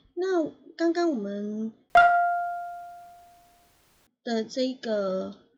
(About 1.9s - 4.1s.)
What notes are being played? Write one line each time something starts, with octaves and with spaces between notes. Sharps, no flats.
F5 F6